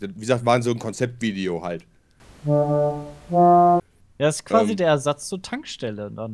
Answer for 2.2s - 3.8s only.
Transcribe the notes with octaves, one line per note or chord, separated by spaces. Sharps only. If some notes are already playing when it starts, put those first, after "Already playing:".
D3
D3
F3